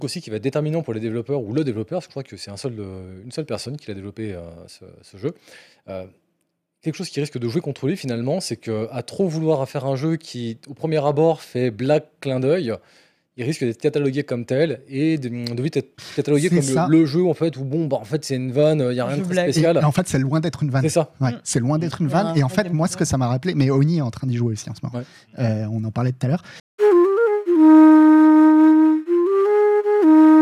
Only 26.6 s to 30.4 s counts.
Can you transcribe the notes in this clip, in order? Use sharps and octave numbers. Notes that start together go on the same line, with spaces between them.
G#4
F4
G4
A#4
G#4
F4
D#4
F4
G4
G#4
G#4
D#4